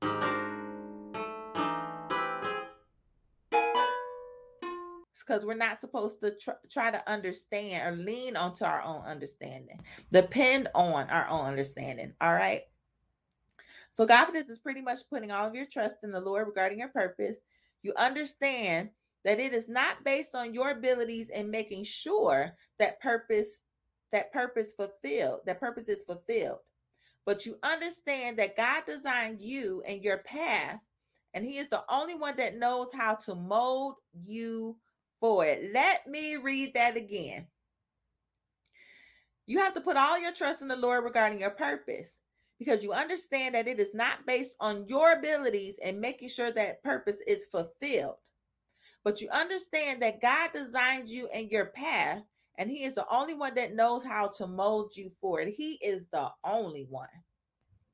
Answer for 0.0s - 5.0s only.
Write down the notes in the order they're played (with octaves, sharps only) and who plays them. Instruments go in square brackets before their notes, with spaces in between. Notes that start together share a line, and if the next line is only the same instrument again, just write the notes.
[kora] G#2 D#3 G4
D4 F#4 A#4 C5
A3
E3 A3 D4 D#4
C4 E4 G4 B4
C4 G#4
[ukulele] E4 A#4 F5 G#5
B4 C#5 D5 B5
F4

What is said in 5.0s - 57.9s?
because we're not supposed to tr- try to understand or lean onto our own understanding, depend on our own understanding. All right. So, confidence is pretty much putting all of your trust in the Lord regarding your purpose. You understand that it is not based on your abilities and making sure that purpose that purpose fulfilled that purpose is fulfilled but you understand that god designed you and your path and he is the only one that knows how to mold you for it. Let me read that again. You have to put all your trust in the Lord regarding your purpose because you understand that it is not based on your abilities and making sure that purpose is fulfilled. But you understand that God designed you and your path, and He is the only one that knows how to mold you for it. He is the only one.